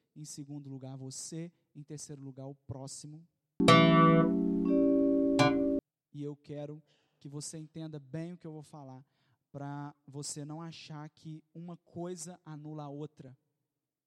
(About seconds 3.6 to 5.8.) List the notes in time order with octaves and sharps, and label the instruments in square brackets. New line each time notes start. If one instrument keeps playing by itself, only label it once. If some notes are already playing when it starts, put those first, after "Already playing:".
Already playing: [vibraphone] F#3 A3 C#4 E4 G4
[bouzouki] E3
[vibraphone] C#4 E4 G4 D5
[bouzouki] D3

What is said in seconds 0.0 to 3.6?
em segundo lugar você, em terceiro lugar o próximo.